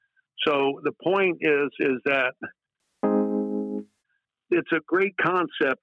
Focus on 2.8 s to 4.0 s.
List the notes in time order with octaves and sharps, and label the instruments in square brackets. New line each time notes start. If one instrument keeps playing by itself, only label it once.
[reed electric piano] G#3 C4 D#4 G#4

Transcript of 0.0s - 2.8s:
So the point is is that